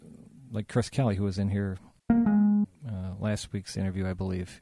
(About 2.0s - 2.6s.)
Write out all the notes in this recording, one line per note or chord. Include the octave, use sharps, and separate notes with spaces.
A#3
G#3